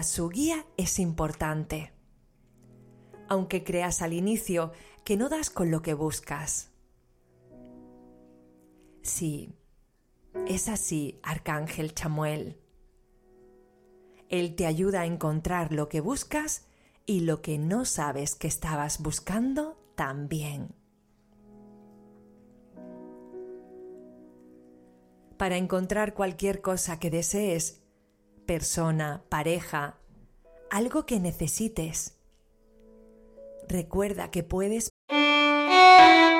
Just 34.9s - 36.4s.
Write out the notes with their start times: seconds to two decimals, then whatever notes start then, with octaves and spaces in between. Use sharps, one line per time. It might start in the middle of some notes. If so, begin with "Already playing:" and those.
35.10 D4
35.69 F#4
35.98 E4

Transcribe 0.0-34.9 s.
su guía es importante. Aunque creas al inicio que no das con lo que buscas. Sí, es así, Arcángel Chamuel. Él te ayuda a encontrar lo que buscas y lo que no sabes que estabas buscando también. Para encontrar cualquier cosa que desees, persona, pareja, algo que necesites. Recuerda que puedes